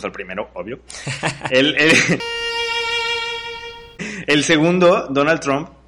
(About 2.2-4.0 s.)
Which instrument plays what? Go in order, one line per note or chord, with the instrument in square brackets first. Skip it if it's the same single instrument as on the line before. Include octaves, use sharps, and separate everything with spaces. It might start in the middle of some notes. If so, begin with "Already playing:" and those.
Already playing: [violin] A#4